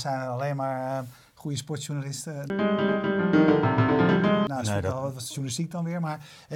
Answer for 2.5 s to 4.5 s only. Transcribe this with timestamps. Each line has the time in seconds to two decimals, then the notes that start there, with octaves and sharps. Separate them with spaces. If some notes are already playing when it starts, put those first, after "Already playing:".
Already playing: G3
2.59 G#3
2.79 G3
2.88 G#3
3.04 G3
3.19 F3
3.33 D#3
3.48 D3
3.63 C3
3.78 C3
3.89 D3
3.99 F3
4.09 G3
4.24 G#3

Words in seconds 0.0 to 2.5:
Zijn er alleen maar goede sportjournalisten?